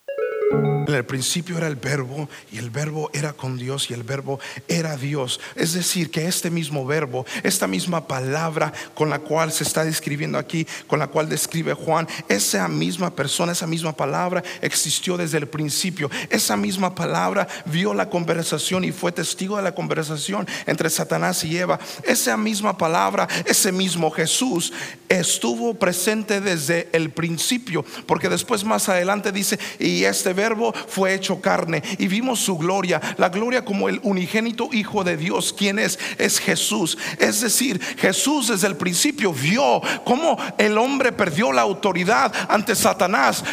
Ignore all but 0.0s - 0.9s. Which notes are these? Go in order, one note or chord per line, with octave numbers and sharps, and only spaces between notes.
C#5
A4
B4
A4
G#4
D3 A3 C#4 A4
F#5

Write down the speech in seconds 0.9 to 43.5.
en el principio era el verbo y el verbo era con Dios y el verbo era Dios. Es decir, que este mismo verbo, esta misma palabra con la cual se está describiendo aquí, con la cual describe Juan, esa misma persona, esa misma palabra existió desde el principio. Esa misma palabra vio la conversación y fue testigo de la conversación entre Satanás y Eva. Esa misma palabra, ese mismo Jesús estuvo presente desde el principio, porque después más adelante dice, y este verbo fue hecho carne y vimos su gloria, la gloria como el unigénito Hijo de Dios, quien es, es Jesús. Es decir, Jesús desde el principio vio cómo el hombre perdió la autoridad ante Satanás,